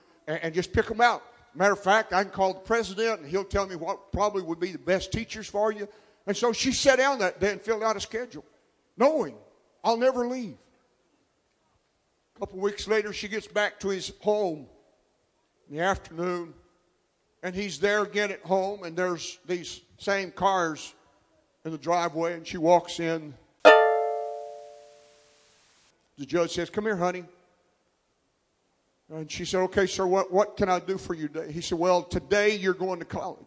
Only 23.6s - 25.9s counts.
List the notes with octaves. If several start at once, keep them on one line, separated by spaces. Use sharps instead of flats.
A4 D5 D#5 F5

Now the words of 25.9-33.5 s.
The judge says, Come here, honey. And she said, Okay, sir, what, what can I do for you today? He said, Well, today you're going to college.